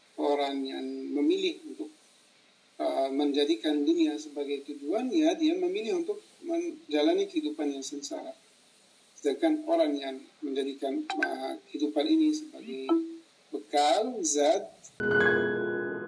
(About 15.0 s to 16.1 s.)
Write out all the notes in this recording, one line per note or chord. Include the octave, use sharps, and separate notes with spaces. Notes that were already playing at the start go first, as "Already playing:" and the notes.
Already playing: B2 G#3 F#6
F#6
G#6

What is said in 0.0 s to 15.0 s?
orang yang memilih untuk Uh, menjadikan dunia sebagai tujuan, ya dia memilih untuk menjalani kehidupan yang sengsara. Sedangkan orang yang menjadikan uh, kehidupan ini sebagai bekal, zat,